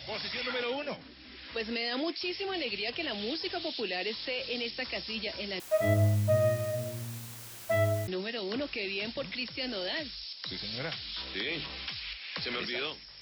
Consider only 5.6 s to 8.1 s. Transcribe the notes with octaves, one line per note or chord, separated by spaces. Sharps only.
D#5
G#2 E5
A#2 D#5
A#2
G#2 E5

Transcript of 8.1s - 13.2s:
número uno, que bien por Cristian Nodal. Sí, señora. Sí, se me olvidó.